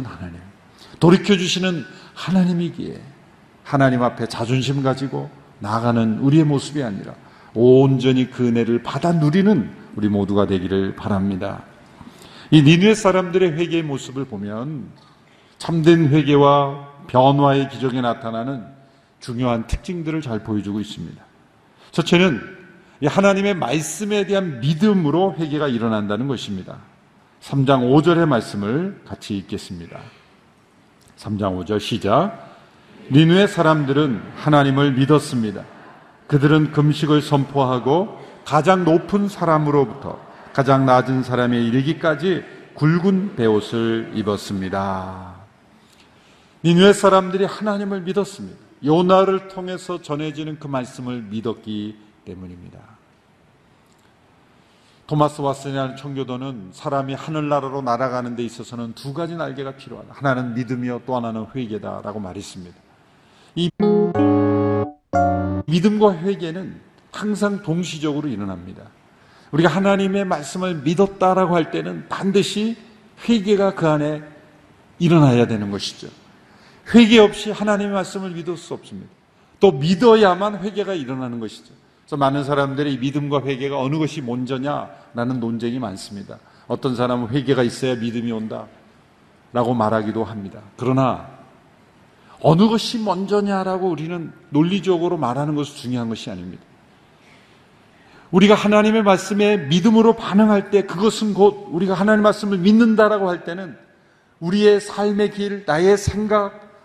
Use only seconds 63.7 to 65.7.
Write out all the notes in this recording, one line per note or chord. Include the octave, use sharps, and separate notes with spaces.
F3 G#3 G#4
G#2 D4 G#4 C#5 F#5
F#2 D4 C#5 F5